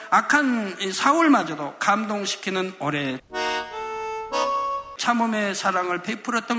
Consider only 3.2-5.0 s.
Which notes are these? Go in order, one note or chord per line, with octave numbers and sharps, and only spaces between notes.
A#3 D#4 F#4
A4
B3 C#4 D#4
C#5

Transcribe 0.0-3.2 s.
악한 사울마저도 감동시키는 오래